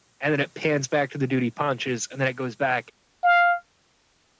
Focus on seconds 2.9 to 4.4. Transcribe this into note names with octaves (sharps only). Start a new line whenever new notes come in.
F5